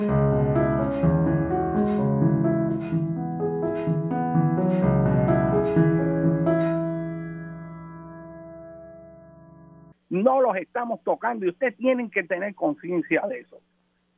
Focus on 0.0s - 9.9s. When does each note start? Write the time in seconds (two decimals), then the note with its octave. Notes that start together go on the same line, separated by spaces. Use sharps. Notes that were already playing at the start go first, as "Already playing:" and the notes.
Already playing: G#3
0.08 C#2
0.32 B2
0.55 E4
0.79 C#4
1.03 E2
1.26 E3
1.50 F#4
1.75 G#3
1.98 C#3
2.21 E3
2.44 E4
2.69 E4
2.92 E3
3.16 B3
3.40 G#4
3.62 E4
3.87 E3
4.11 B3
4.35 E3
4.57 F#3
4.82 C#2
5.05 B2
5.28 E4
5.52 G#4
5.76 E3
5.99 C#4
6.24 E3
6.46 E4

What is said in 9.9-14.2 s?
no los estamos tocando y ustedes tienen que tener conciencia de eso.